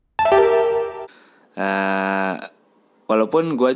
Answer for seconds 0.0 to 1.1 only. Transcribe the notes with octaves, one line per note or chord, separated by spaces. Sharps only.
A5
E5
G4
A#4